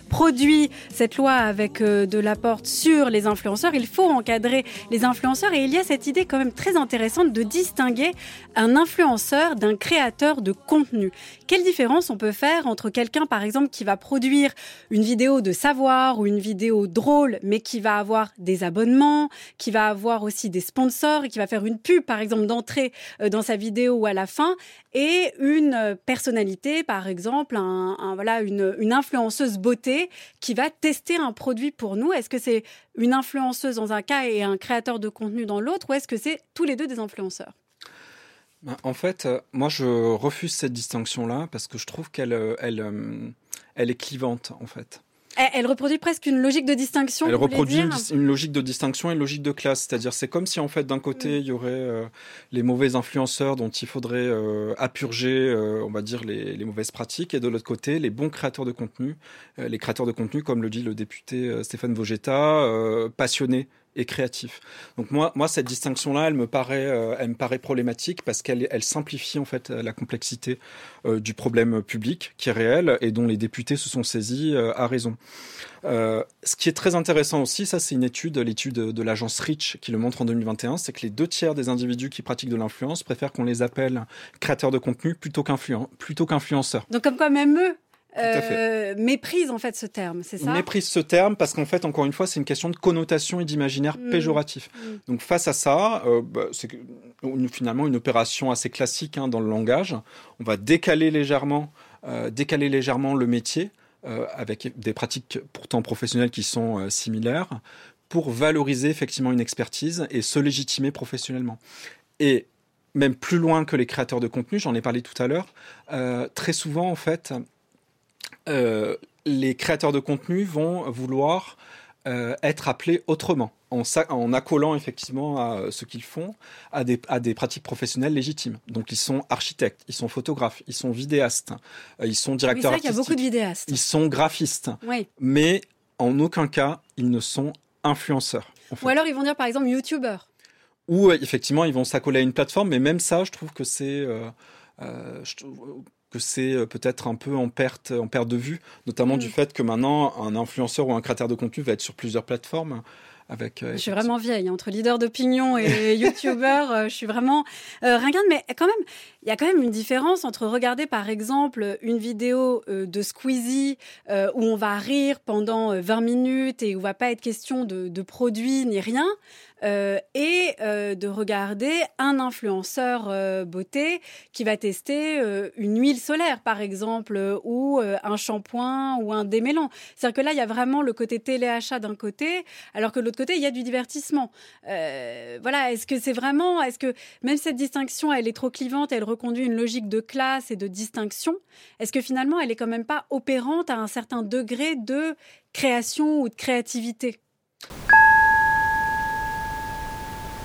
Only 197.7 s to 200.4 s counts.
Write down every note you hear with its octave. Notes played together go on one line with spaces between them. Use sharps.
A5 G#6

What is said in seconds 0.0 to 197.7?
produit cette loi avec euh, de la porte sur les influenceurs. Il faut encadrer les influenceurs et il y a cette idée quand même très intéressante de distinguer un influenceur d'un créateur de contenu. Quelle différence on peut faire entre quelqu'un par exemple qui va produire une vidéo de savoir ou une vidéo drôle mais qui va avoir des abonnements, qui va avoir aussi des sponsors et qui va faire une pub par exemple d'entrée euh, dans sa vidéo ou à la fin et une euh, personnalité par exemple un, voilà une, une influenceuse beauté qui va tester un produit pour nous Est-ce que c'est une influenceuse dans un cas et un créateur de contenu dans l'autre ou est-ce que c'est tous les deux des influenceurs? Ben, En fait, euh, moi, je refuse cette distinction-là parce que je trouve qu'elle, euh, elle, euh, elle est clivante, en fait. Elle, reproduit presque une logique de distinction. Elle reproduit une, logique de distinction et une logique de classe. C'est-à-dire, c'est comme si en fait, d'un côté, il y aurait euh, les mauvais influenceurs dont il faudrait euh, appurger, euh, on va dire, les, les mauvaises pratiques, et de l'autre côté, les bons créateurs de contenu, euh, les créateurs de contenu, comme le dit le député Stéphane Vogetta, passionnés et créatifs. Donc moi, moi, cette distinction-là, elle me paraît, euh, elle me paraît problématique parce qu'elle elle simplifie en fait la complexité euh, du problème public qui est réel et dont les députés se sont saisis euh, à raison. Ce qui est très intéressant aussi, ça c'est une étude, l'étude de l'agence Reach qui le montre en 2021, c'est que les deux tiers des individus qui pratiquent de l'influence préfèrent qu'on les appelle créateurs de contenu plutôt qu'influen- plutôt qu'influenceurs. Donc comme quoi même eux euh, méprisent en fait ce terme, c'est ça? Méprise ce terme parce qu'en fait, encore une fois, c'est une question de connotation et d'imaginaire Mm. péjoratif. Mm. Donc face à ça, euh, bah, c'est finalement une opération assez classique hein, dans le langage. On va décaler légèrement, euh, décaler légèrement le métier avec des pratiques pourtant professionnelles qui sont similaires pour valoriser effectivement une expertise et se légitimer professionnellement. Et même plus loin que les créateurs de contenu, j'en ai parlé tout à l'heure, très souvent en fait, euh, les créateurs de contenu vont vouloir euh, être appelés autrement, en, en accolant effectivement à euh, ce qu'ils font à des, à des pratiques professionnelles légitimes. Donc ils sont architectes, ils sont photographes, ils sont vidéastes, euh, ils sont Oui, c'est directeurs vrai qu'il y a beaucoup de vidéastes. ils sont graphistes, Oui. mais en aucun cas ils ne sont influenceurs. Ou alors ils vont dire par exemple youtubeur. Ou effectivement, ils vont s'accoler à une plateforme, mais même ça, je trouve que c'est euh, je que c'est euh, peut-être un peu en perte, en perte de vue, notamment Mm. du fait que maintenant un influenceur ou un créateur de contenu va être sur plusieurs plateformes. Avec, euh, Je suis vraiment vieille, hein, entre leader d'opinion et youtubeur, euh, je suis vraiment euh, ringarde, mais quand même, il y a quand même une différence entre regarder par exemple une vidéo euh, de Squeezie euh, où on va rire pendant euh, 20 minutes et où va pas être question de, de produits ni rien, euh, et euh, de regarder un influenceur euh, beauté qui va tester euh, une huile solaire par exemple ou euh, un shampoing ou un démêlant. C'est-à-dire que là, il y a vraiment le côté téléachat d'un côté, alors que de l'autre côté, il y a du divertissement. Euh, voilà, est-ce que c'est vraiment, est-ce que même cette distinction, elle est trop clivante, elle reconduit une logique de classe et de distinction Est-ce que finalement, elle est quand même pas opérante à un certain degré de création ou de créativité?